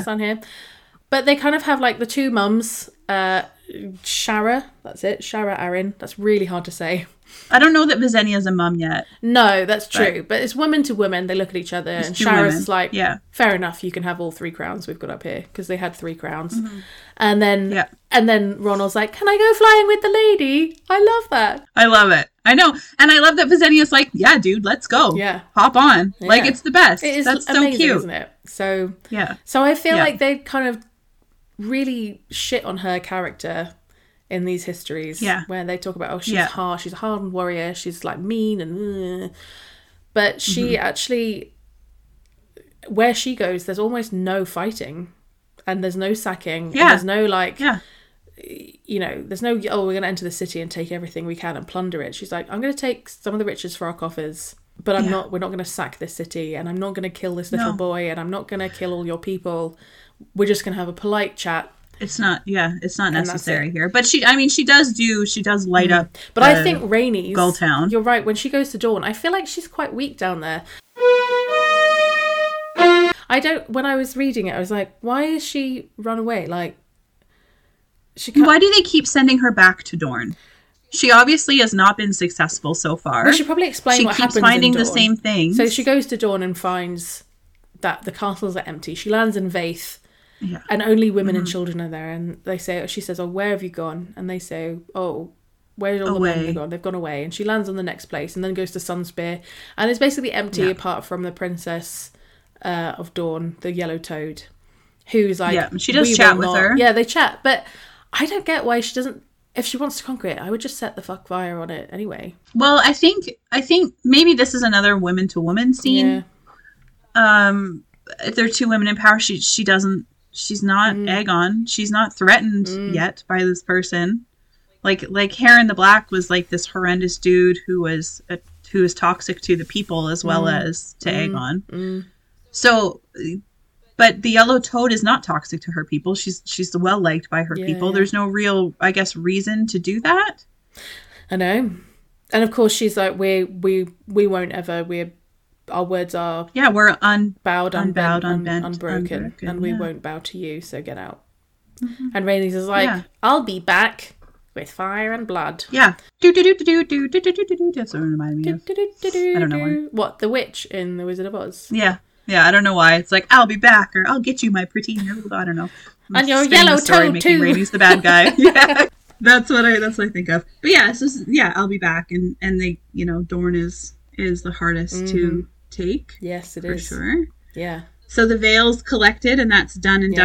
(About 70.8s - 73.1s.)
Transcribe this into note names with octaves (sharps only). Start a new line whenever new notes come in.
B4
D#5
F4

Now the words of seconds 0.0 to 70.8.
your son here, but they kind of have like the two mums. Uh, Sharra, that's it. Sharra Arryn. That's really hard to say. I don't know that Visenya's a mum yet. No, that's true. But it's women to women. They look at each other, and Sharra's like, Yeah. fair enough. You can have all three crowns we've got up here because they had three crowns. And then, Mm-hmm. Yeah. and then Ronnel's like, "Can I go flying with the lady?" I love that. I love it. I know, and I love that Visenya's like, yeah, dude, let's go. Yeah. hop on. Like it's the best. It is That's so amazing, cute. isn't it? So, Yeah, so I feel Yeah. like they kind of really shit on her character in these histories. Yeah. where they talk about, oh, she's Yeah. hard, she's a hardened warrior, she's like mean and, uh, but she Mm-hmm. actually, where she goes, there's almost no fighting. and there's no sacking. Yeah. there's no like Yeah. you know, there's no, oh, we're going to enter the city and take everything we can and plunder it. She's like, I'm going to take some of the riches for our coffers, but I'm Yeah. not, we're not going to sack this city and I'm not going to kill this little No. boy and I'm not going to kill all your people. We're just going to have a polite chat. It's not. Yeah, it's not necessary it. Mm. here. But she. I mean, she does do. She does light up. But I think Rhaenys, Gulltown. you're right, when she goes to Dorne, I feel like she's quite weak down there.